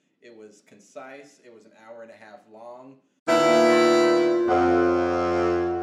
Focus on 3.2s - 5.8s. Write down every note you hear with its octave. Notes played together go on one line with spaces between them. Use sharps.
A#2 D#3 B3 D4 E4 F5
F4 F5
F2 C#3 D#5 F#5